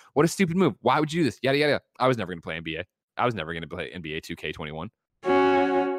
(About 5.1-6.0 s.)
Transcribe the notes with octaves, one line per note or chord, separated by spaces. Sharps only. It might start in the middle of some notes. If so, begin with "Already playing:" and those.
C#4 F#4